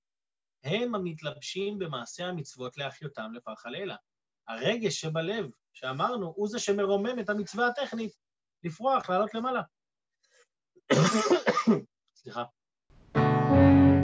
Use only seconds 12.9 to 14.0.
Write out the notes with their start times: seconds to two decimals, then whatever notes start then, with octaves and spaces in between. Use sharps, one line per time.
13.15 B2 D3 A3
13.50 F#2 C#3 C#4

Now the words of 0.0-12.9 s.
הם המתלבשים במעשה המצוות להחיותם לפרחה לילה. הרגש שבלב, שאמרנו, הוא זה שמרומם את המצווה הטכנית, לפרוח, לעלות למעלה. סליחה.